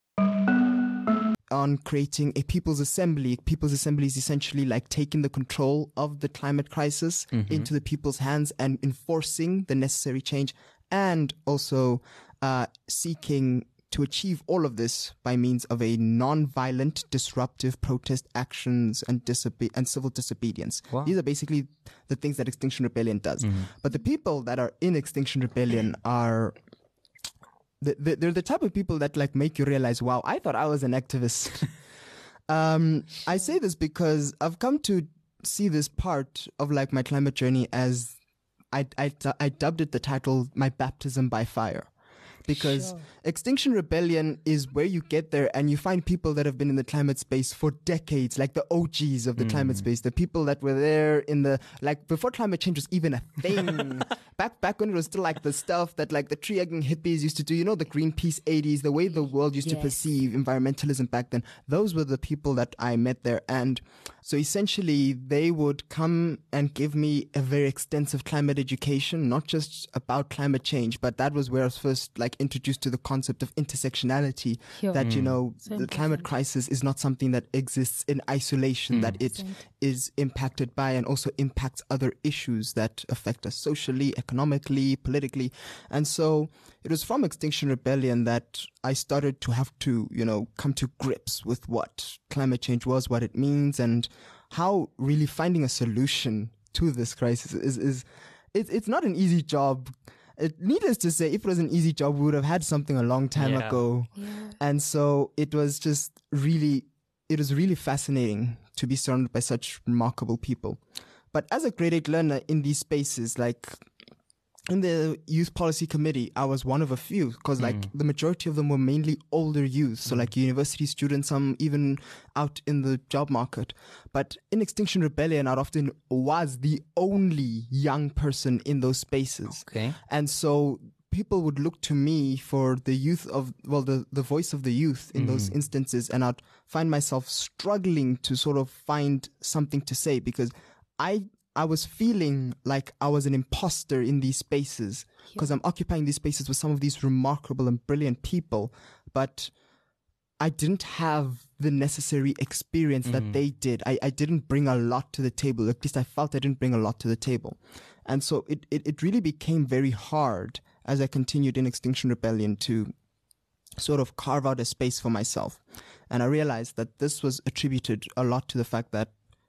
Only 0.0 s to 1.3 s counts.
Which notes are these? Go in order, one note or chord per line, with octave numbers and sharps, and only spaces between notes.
G3
B3
A3